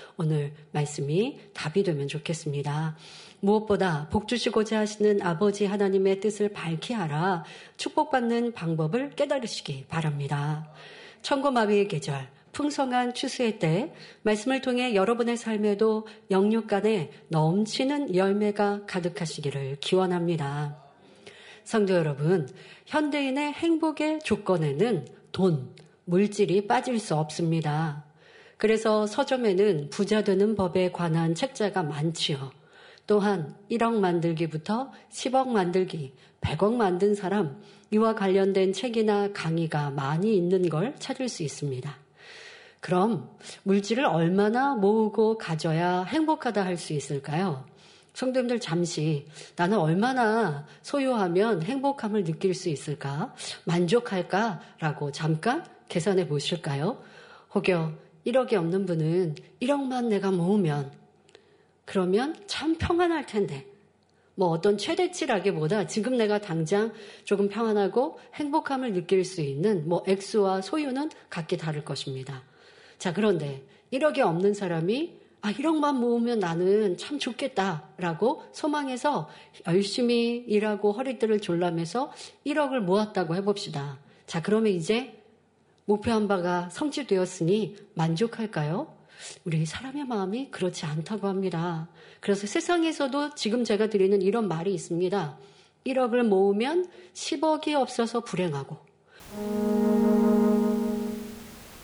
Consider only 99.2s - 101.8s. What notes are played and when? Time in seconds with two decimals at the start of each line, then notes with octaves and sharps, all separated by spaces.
99.31 G#3 A#3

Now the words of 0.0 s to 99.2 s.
오늘 말씀이 답이 되면 좋겠습니다. 무엇보다 복 주시고자 하시는 아버지 하나님의 뜻을 밝히 알아 축복받는 방법을 깨달으시기 바랍니다. 천고마비의 계절, 풍성한 추수의 때 말씀을 통해 여러분의 삶에도 영육간에 넘치는 열매가 가득하시기를 기원합니다. 성도 여러분, 현대인의 행복의 조건에는 돈, 물질이 빠질 수 없습니다. 그래서 서점에는 부자 되는 법에 관한 책자가 많지요. 또한 1억 만들기부터 10억 만들기, 100억 만든 사람, 이와 관련된 책이나 강의가 많이 있는 걸 찾을 수 있습니다. 그럼 물질을 얼마나 모으고 가져야 행복하다 할 수 있을까요? 성도님들 잠시 나는 얼마나 소유하면 행복함을 느낄 수 있을까? 만족할까라고 잠깐 계산해 보실까요? 혹여 1억이 없는 분은 1억만 내가 모으면 그러면 참 평안할 텐데 뭐 어떤 최대치라기보다 지금 내가 당장 조금 평안하고 행복함을 느낄 수 있는 뭐 액수와 소유는 각기 다를 것입니다. 자, 그런데 1억이 없는 사람이 아, 1억만 모으면 나는 참 좋겠다라고 소망해서 열심히 일하고 허리띠를 졸라매서 1억을 모았다고 해봅시다. 자, 그러면 이제 목표한 바가 성취되었으니 만족할까요? 우리 사람의 마음이 그렇지 않다고 합니다. 그래서 세상에서도 지금 제가 드리는 이런 말이 있습니다. 1억을 모으면 10억이 없어서 불행하고